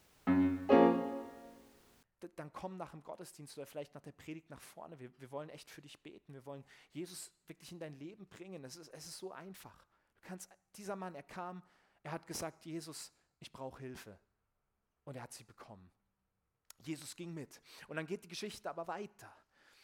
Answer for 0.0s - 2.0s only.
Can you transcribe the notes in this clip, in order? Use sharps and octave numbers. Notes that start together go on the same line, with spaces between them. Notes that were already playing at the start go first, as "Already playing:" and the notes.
F#2
F3 A#3 C#4 G#4